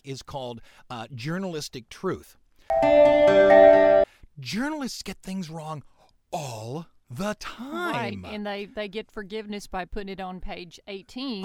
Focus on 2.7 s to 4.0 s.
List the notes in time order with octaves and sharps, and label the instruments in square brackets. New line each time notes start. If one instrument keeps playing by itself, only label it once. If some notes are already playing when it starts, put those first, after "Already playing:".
Already playing: [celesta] E5 G5
[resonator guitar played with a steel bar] D4
D4
G3
[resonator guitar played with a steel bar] D4 [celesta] E5 G5
[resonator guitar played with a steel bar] G3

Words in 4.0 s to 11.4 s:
Journalists get things wrong all the time. Right, and they they get forgiveness by putting it on page eighteen.